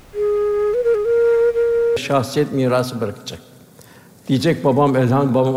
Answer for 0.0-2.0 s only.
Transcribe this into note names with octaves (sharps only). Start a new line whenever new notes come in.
G#4
B4
A#4
G#4
A#4
A#4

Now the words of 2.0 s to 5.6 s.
şahsiyet mirası bırakacak. Diyecek babam elham babam